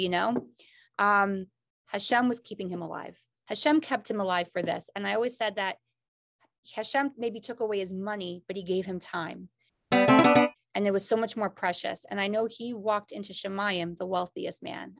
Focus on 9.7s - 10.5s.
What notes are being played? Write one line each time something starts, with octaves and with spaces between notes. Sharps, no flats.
G3 B3
A3 C4
E4
B3 D4
B3 D4